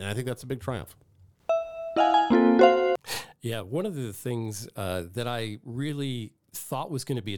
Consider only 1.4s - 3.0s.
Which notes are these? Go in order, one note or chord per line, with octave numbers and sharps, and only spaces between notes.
E5
E4 D#5 F5 F#5 G#5
G#5
A#3 C4 F4 A4
F#4 C5 F5